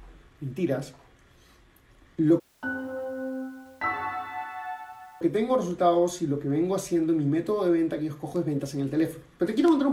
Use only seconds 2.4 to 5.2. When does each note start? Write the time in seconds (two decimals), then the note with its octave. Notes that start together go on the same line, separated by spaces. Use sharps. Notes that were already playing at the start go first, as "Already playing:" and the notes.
2.63 C4 F#6
3.81 F#5 A5 C#6 E6 B6